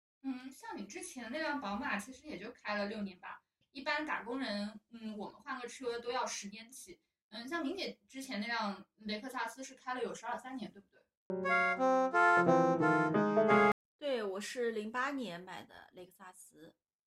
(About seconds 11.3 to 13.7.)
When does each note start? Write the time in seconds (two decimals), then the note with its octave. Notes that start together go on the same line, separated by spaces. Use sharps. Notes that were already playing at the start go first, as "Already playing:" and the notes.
Already playing: F#3 G3
11.45 C#5 F5
11.78 C4
12.13 F4 A4
12.37 F3
12.46 E3 C4
12.80 D#3 F4 A4
13.14 G#3 D#4
13.36 A3
13.47 G#3 G#4 C#5 F5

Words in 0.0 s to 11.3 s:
嗯，像你之前那辆宝马，其实也就开了六年吧。一般打工人，嗯，我们换个车都要十年起。嗯，像明姐之前那辆雷克萨斯是开了有十二三年，对不对？